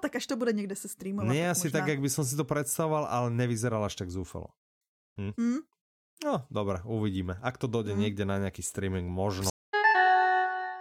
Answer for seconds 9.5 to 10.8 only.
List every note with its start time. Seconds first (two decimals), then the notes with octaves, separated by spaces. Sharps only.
9.73 G#4
9.84 A5
9.95 F#4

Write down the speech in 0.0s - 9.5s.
tak až to bude někde se streamovat. Tak asi možná. tak, jak by som si to predstavoval, ale nevyzeral až tak zúfalo. Hm? No, dobre, uvidíme. Ak to dojde Hm. niekde na nejaký streaming, možno.